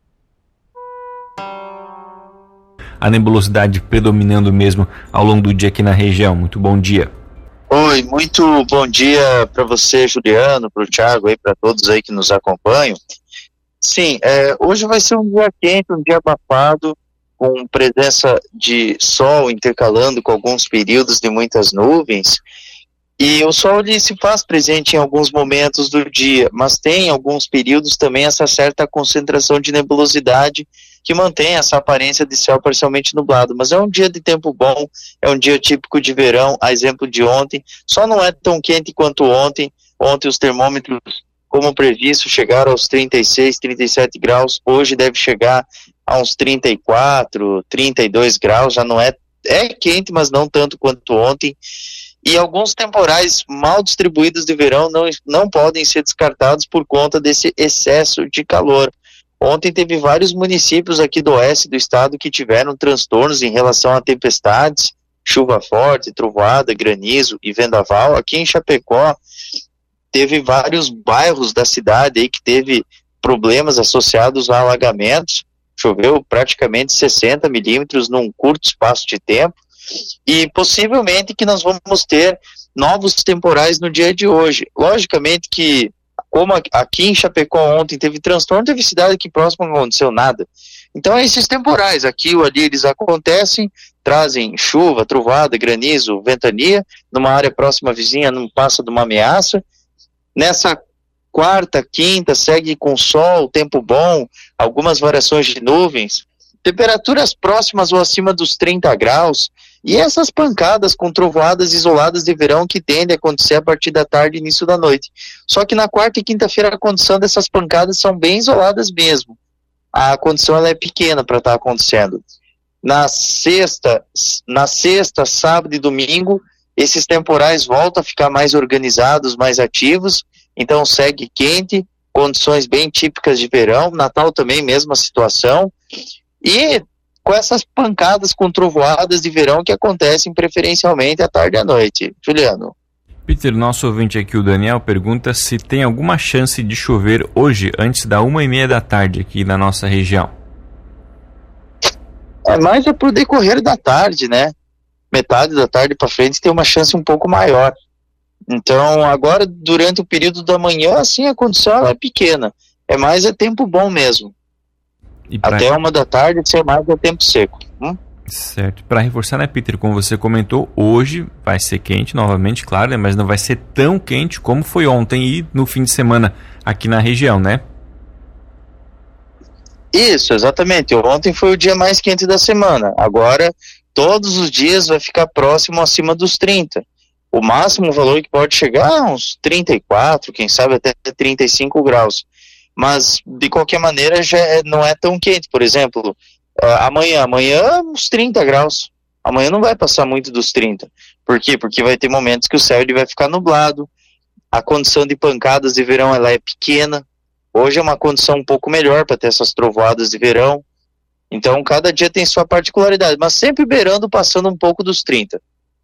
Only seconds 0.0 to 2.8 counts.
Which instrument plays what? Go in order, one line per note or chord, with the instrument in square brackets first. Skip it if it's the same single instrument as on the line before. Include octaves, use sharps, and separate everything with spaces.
[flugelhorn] B4
[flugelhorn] F#3 [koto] G3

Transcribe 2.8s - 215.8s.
a nebulosidade predominando mesmo ao longo do dia aqui na região? Muito bom dia. Oi, muito bom dia para você, Juliano, para o Thiago e para todos aí que nos acompanham. Sim, é, hoje vai ser um dia quente, um dia abafado, com presença de sol intercalando com alguns períodos de muitas nuvens. E o Sol ele se faz presente em alguns momentos do dia, mas tem em alguns períodos também essa certa concentração de nebulosidade que mantém essa aparência de céu parcialmente nublado. Mas é um dia de tempo bom, é um dia típico de verão, a exemplo de ontem. Só não é tão quente quanto ontem. Ontem os termômetros, como previsto, chegaram aos 36, 37 graus. Hoje deve chegar a uns 34, 32 graus. Já não é é quente, mas não tanto quanto ontem e alguns temporais mal distribuídos de verão não, não podem ser descartados por conta desse excesso de calor. Ontem teve vários municípios aqui do oeste do estado que tiveram transtornos em relação a tempestades, chuva forte, trovoada, granizo e vendaval. Aqui em Chapecó teve vários bairros da cidade aí que teve problemas associados a alagamentos. Choveu praticamente 60 milímetros num curto espaço de tempo e possivelmente que nós vamos ter novos temporais no dia de hoje. Logicamente que, como aqui em Chapecó ontem teve transtorno, teve cidade aqui próximo não aconteceu nada. Então esses temporais aqui ou ali eles acontecem, trazem chuva, trovada, granizo, ventania, numa área próxima vizinha não passa de uma ameaça. Nessa quarta, quinta, segue com sol, tempo bom, algumas variações de nuvens, temperaturas próximas ou acima dos 30 graus, e essas pancadas com trovoadas isoladas de verão que tendem a acontecer a partir da tarde e início da noite. Só que na quarta e quinta-feira a condição dessas pancadas são bem isoladas mesmo. A condição ela é pequena para estar tá acontecendo. Na sexta, na sexta, sábado e domingo, esses temporais voltam a ficar mais organizados, mais ativos, então segue quente, condições bem típicas de verão, Natal também mesma situação. E com essas pancadas com trovoadas de verão que acontecem preferencialmente à tarde e à noite. Juliano. Peter, nosso ouvinte aqui, o Daniel, pergunta se tem alguma chance de chover hoje, antes da uma e meia da tarde aqui na nossa região. É mais é pro decorrer da tarde, né? Metade da tarde para frente tem uma chance um pouco maior. Então, agora, durante o período da manhã, assim, a condição é pequena. É mais é tempo bom mesmo. Até uma da tarde, ser mais é tempo seco. Hum? Certo. Para reforçar, né, Peter, como você comentou, hoje vai ser quente novamente, claro, né, mas não vai ser tão quente como foi ontem e no fim de semana aqui na região, né? Isso, exatamente. Ontem foi o dia mais quente da semana. Agora, todos os dias vai ficar próximo acima dos 30. O máximo valor que pode chegar a uns 34, quem sabe até 35 graus mas de qualquer maneira já é, não é tão quente. Por exemplo, uh, amanhã, amanhã uns 30 graus. Amanhã não vai passar muito dos 30. Por quê? Porque vai ter momentos que o céu ele vai ficar nublado, a condição de pancadas de verão ela é pequena. Hoje é uma condição um pouco melhor para ter essas trovoadas de verão. Então, cada dia tem sua particularidade, mas sempre beirando, passando um pouco dos 30.